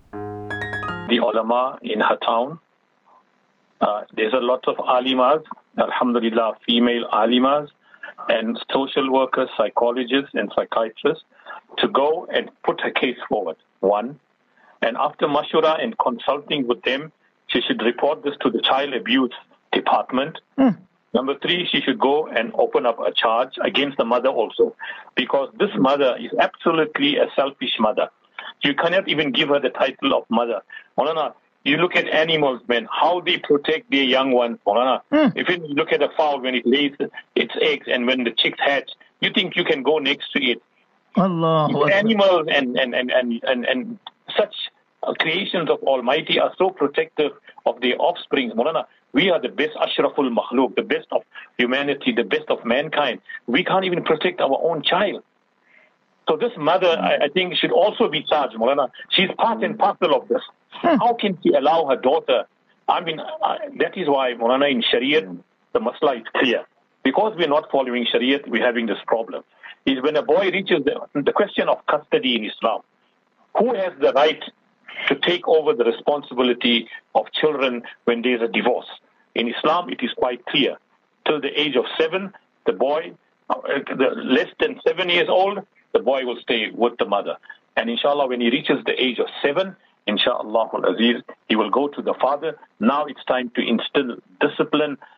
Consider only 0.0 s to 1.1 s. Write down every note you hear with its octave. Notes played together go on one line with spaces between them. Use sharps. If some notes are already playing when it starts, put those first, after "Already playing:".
G#2
G#2 G#6
A#6
G#6
D#6
F3 F6